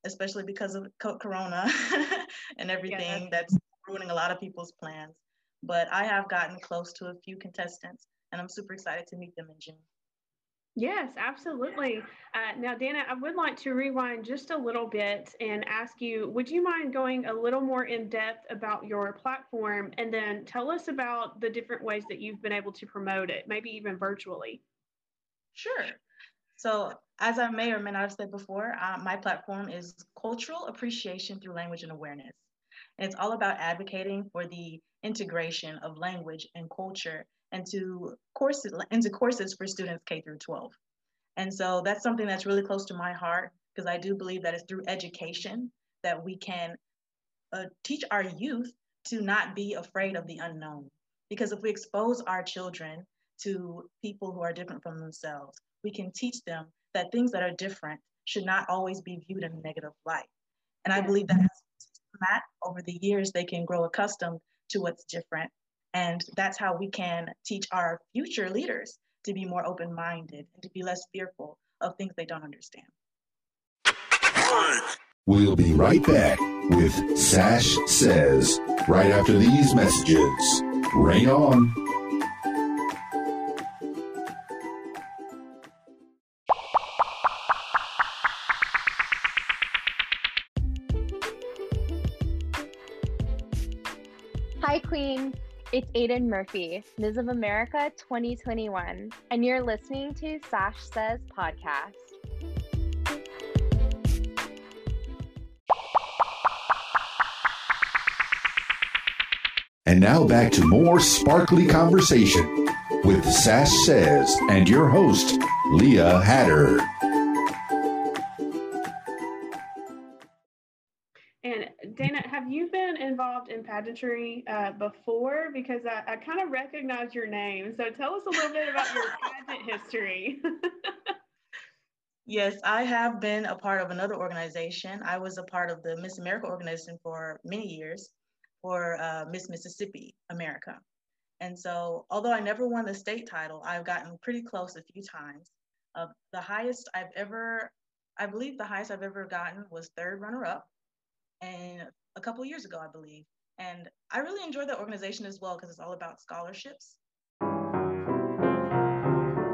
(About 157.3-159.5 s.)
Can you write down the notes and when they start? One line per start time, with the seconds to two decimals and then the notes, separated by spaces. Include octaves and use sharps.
157.41 G2 E3 G#3 C#4
157.74 F#2 D#3 F#3
158.06 B2 G3 C4 E4
158.38 F#2 C#3 F3 G#3 C4
158.71 C2 A#2 F3 A#3
159.03 D2 C3 F3
159.36 A#2 F#3 A3 D4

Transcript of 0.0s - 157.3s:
especially because of Corona and everything yeah, that's-, that's ruining a lot of people's plans. But I have gotten close to a few contestants, and I'm super excited to meet them in June. Yes, absolutely. Uh, now, Dana, I would like to rewind just a little bit and ask you would you mind going a little more in depth about your platform and then tell us about the different ways that you've been able to promote it, maybe even virtually? Sure. So, as I may or may not have said before, uh, my platform is Cultural Appreciation Through Language and Awareness. And it's all about advocating for the integration of language and culture into courses into courses for students K through 12. And so that's something that's really close to my heart because I do believe that it's through education that we can uh, teach our youth to not be afraid of the unknown. Because if we expose our children to people who are different from themselves, we can teach them that things that are different should not always be viewed in a negative light. And I believe that that over the years, they can grow accustomed to what's different and that's how we can teach our future leaders to be more open minded and to be less fearful of things they don't understand. We'll be right back with Sash Says right after these messages. Reign on. Hi, Queen. It's Aiden Murphy, Ms. of America 2021, and you're listening to Sash Says Podcast. And now back to more sparkly conversation with Sash Says and your host, Leah Hatter. Pageantry uh, before? Because I, I kind of recognize your name. So tell us a little bit about your pageant history. yes, I have been a part of another organization. I was a part of the Miss America organization for many years for uh, Miss Mississippi America. And so, although I never won the state title, I've gotten pretty close a few times. Uh, the highest I've ever, I believe the highest I've ever gotten was third runner up, and a couple years ago, I believe. And I really enjoy the organization as well because it's all about scholarships.